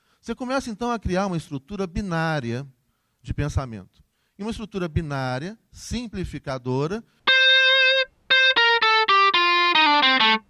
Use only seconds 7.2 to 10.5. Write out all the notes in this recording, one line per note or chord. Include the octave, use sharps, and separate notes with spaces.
C5
C5
A#4
A4
G4
F4
D#4
D4
C4
A3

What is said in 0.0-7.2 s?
Você começa então a criar uma estrutura binária de pensamento. E uma estrutura binária, simplificadora,